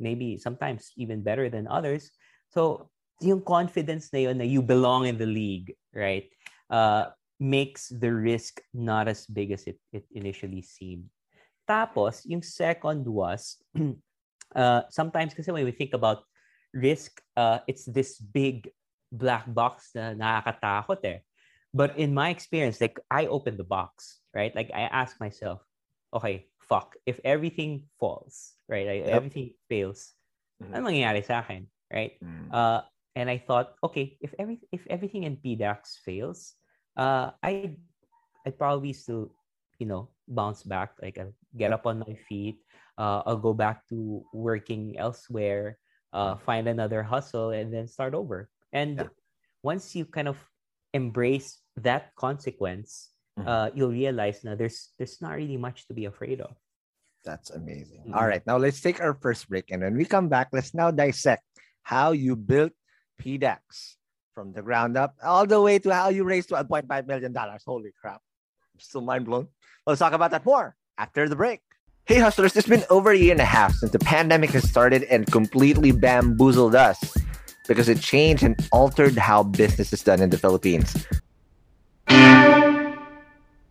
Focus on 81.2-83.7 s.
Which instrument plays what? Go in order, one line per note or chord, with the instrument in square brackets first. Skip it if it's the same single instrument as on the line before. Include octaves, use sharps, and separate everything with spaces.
[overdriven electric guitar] C3 [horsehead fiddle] D4